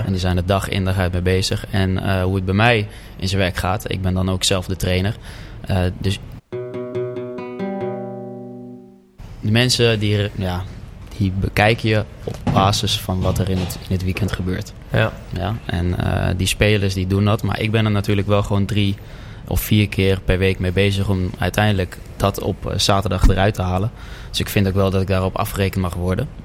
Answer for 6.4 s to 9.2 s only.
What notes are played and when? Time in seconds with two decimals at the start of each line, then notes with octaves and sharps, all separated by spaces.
6.52 B2
6.74 B2
6.95 B2
7.16 B2
7.38 B3
7.59 G3
7.81 B2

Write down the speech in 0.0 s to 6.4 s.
En die zijn er dag in dag uit mee bezig. En eh, hoe het bij mij in zijn werk gaat, ik ben dan ook zelf de trainer. Eh, dus